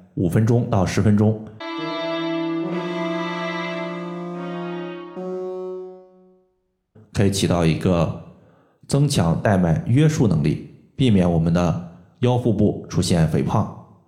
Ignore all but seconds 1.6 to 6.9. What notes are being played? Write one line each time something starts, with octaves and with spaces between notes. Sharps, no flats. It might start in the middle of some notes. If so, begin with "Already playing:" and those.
Already playing: D4 E4
D#3
E3
F#3
F3 D4 E4
C#4 D#4
F#3